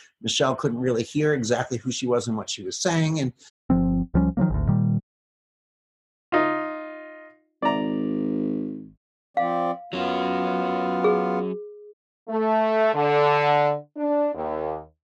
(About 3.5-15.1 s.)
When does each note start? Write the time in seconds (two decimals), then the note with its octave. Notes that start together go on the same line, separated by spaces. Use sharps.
3.70 G1 D#2 F3 C4
4.14 C#2 F3 G3 C#4
4.37 D#3 F3 F#3 A#3
4.50 G#1 D2
4.68 A#2 D#3 G3
6.32 D#4 F4
7.62 G#1 D5 A#5
9.37 F3 C4 D5 F5
9.93 F#3 B3 C#4 F4
11.04 G#4
12.28 A3
12.94 D3
13.96 D4
14.35 D#2